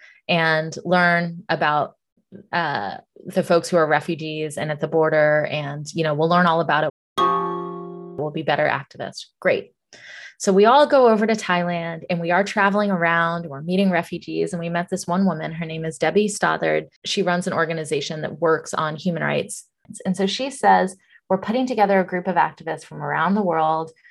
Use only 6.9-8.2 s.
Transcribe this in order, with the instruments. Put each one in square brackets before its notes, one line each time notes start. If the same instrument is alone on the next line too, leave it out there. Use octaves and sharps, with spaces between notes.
[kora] F3 C#4 G4 [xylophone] C#6 D#6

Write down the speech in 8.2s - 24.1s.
We'll be better activists. Great. So we all go over to Thailand and we are traveling around, we're meeting refugees. And we met this one woman, her name is Debbie Stothard. She runs an organization that works on human rights. And so she says, We're putting together a group of activists from around the world